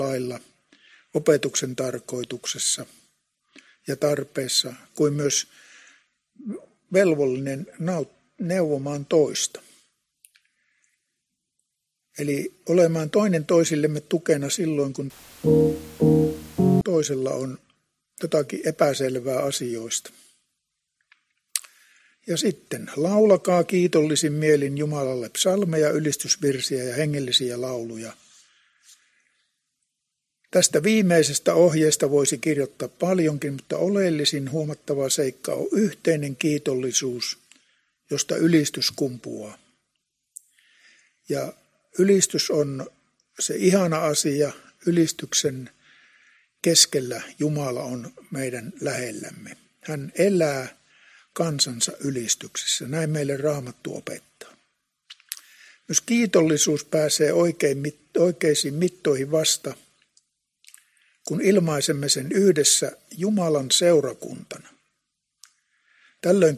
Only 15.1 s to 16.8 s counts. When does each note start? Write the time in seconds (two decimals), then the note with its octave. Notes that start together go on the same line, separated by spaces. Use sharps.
15.44 D#2 D#3 A#3 C#4 A#4
16.00 D#2 D#3 A#3 C#4 A#4
16.58 C#3 F#3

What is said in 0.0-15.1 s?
lailla opetuksen tarkoituksessa ja tarpeessa, kuin myös velvollinen neuvomaan toista. Eli olemaan toinen toisillemme tukena silloin, kun